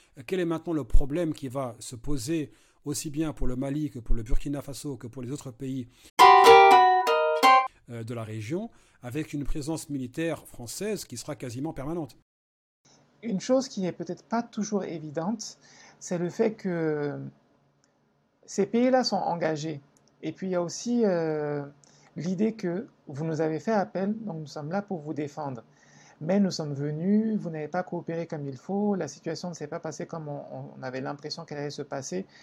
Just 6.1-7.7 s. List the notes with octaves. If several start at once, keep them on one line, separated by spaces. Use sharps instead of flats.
F#4 G4 B5 C6
G4 A#4 E5 B5
F#4 B5
A#4 D#5
C5 C#5 G5 C6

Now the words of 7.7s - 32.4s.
euh, de la région, avec une présence militaire française qui sera quasiment permanente? Une chose qui n'est peut-être pas toujours évidente, c'est le fait que ces pays-là sont engagés. Et puis il y a aussi euh, l'idée que vous nous avez fait appel, donc nous sommes là pour vous défendre mais nous sommes venus, vous n'avez pas coopéré comme il faut, la situation ne s'est pas passée comme on, avait l'impression qu'elle allait se passer,